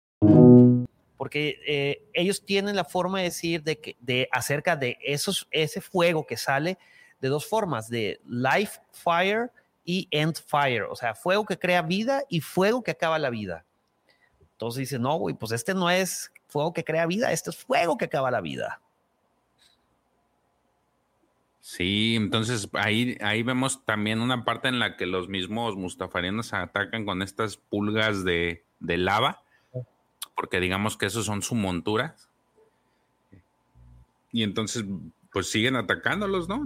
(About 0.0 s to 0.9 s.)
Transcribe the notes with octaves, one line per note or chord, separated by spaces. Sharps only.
G#2
D#3
B2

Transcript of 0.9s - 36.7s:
porque eh, ellos tienen la forma de decir de que, de, acerca de esos, ese fuego que sale de dos formas, de life fire y end fire, o sea, fuego que crea vida y fuego que acaba la vida. Entonces dice, no, güey, pues este no es fuego que crea vida, este es fuego que acaba la vida. Sí, entonces ahí, ahí vemos también una parte en la que los mismos mustafarianos atacan con estas pulgas de, lava, porque digamos que esos son su montura. Y entonces, pues siguen atacándolos, ¿no?